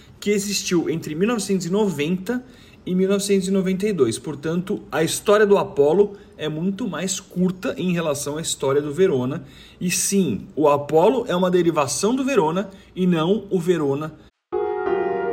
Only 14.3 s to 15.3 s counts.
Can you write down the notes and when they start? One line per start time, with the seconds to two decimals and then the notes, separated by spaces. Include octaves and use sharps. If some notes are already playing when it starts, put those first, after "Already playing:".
14.52 F#4 G#4 A#4
14.86 F4 G4